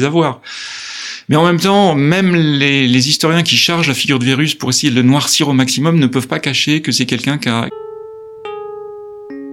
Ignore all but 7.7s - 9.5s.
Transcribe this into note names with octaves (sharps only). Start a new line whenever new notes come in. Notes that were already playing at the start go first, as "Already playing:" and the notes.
Already playing: G#4 A4
G#4
C#4